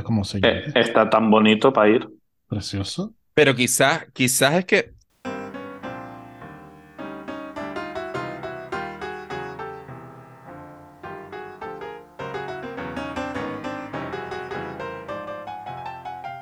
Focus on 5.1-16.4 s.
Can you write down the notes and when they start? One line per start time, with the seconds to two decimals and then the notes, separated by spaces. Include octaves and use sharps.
5.25 G#1 G2 D#3 G3 A#3 C4
5.54 B3 C#4
5.83 C2 A#2 F3 C4 D4
6.41 D#2 D3 G3
6.98 D2 D3 G3 C#4 D#4
7.28 C#4 D#4
7.56 D2 D3 G3 D4 E4
7.76 D#4 F4
7.95 E4 F#4
8.14 C#2 C3 E3 G3 D#4 F4
8.43 E4 F#4
8.72 D#2 D#3 G3 F4 G4
9.01 F#4 G#4
9.30 E2 C#3 F#3 F#4 G#4
9.59 G4 A4
9.88 E1 E2 C3
10.45 F#1 F2 D3 F3
11.03 G1 F#2 D#3 G3 F4 G4
11.32 F#4 G#4
11.61 D2 D3 F3 G4 A4
11.81 G#4 A#4
12.19 C#2 C#3 F#3 A#4 C5
12.34 F#4 G#4
12.48 E4 F#4
12.63 A#3 C4
12.77 E1 E2 C#3 F#3 B3 C#4
12.97 C#4 D#4
13.16 C4 D4
13.35 A1 G#2 D#3 B3 C#4
13.64 C4 D4
13.93 F#1 F2 C3 E3 G3 C#4 D#4
14.13 F#4 G#4
14.31 F#4 G#4
14.50 F1 F2 C#3 E3 G3 F#4 G#4
14.80 A#4 C5
15.08 A1 G#2 F3 C5 D5
15.27 C5 D5
15.47 F#5 G#5
15.66 F2 C3 F3 F#5 G#5
15.77 G#5
15.86 G5 A5
16.05 F#5 G#5
16.24 C3 F5 G5